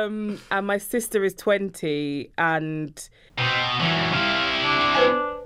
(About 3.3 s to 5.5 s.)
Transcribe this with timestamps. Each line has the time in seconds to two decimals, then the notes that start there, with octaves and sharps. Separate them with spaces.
3.38 B2 C4
3.80 F#2 E3 C#5
4.13 C3 E4 F5
4.63 D4
4.95 B4 C5 G#5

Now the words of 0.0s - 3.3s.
Um, and my sister is twenty, and